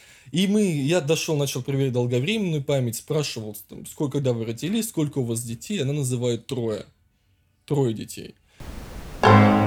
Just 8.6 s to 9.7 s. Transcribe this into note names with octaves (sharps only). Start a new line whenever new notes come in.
G#2 C4 A4 C#5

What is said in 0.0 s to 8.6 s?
И мы, я дошел, начал проверять долговременную память, спрашивал, там, сколько, когда вы родились, сколько у вас детей, она называет трое. Трое детей.